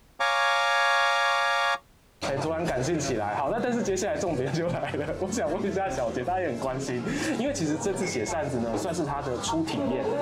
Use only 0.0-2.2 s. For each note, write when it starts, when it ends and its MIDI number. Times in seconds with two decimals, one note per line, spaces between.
0.20 1.74 73
0.20 1.74 77
0.20 1.74 80
0.20 1.74 82
0.20 1.74 85
0.20 1.74 86